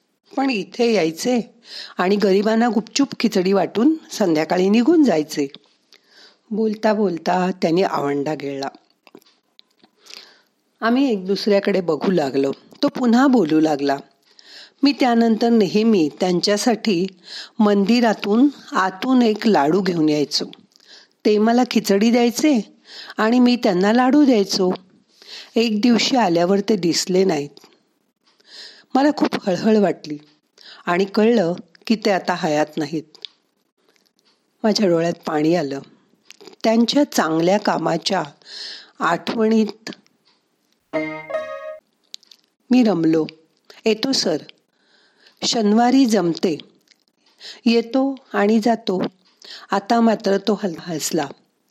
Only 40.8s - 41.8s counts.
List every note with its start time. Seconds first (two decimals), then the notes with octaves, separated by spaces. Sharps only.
40.93 D#3 D#4 A#4 D#5 C7
41.30 C#5 D#5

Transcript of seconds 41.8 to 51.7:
मी रमलो. येतो सर. शनिवारी जमते. येतो आणि जातो. आता मात्र तो हल हसला.